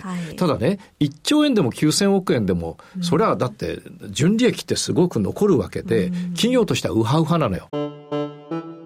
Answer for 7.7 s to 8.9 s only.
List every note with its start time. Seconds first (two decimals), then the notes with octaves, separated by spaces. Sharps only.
7.73 D3
8.12 D3
8.51 E3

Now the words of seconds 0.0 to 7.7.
はい、ただね、1兆円でも9000億円でも、うん、それはだって、純利益ってすごく残るわけで、うん、企業としてはウハウハなのよ。